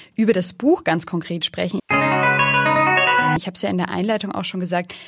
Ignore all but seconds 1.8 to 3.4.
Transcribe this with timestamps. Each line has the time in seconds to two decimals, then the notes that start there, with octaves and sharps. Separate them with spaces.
1.91 C#3 G#3 C#4 G#4
2.01 D#4
2.12 F#4
2.23 B4
2.39 C#5
2.54 B4
2.66 D#4
2.76 D#4
2.87 F#4
2.97 C#5
3.07 B4
3.18 D#3 B3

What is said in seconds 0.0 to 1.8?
über das Buch ganz konkret sprechen.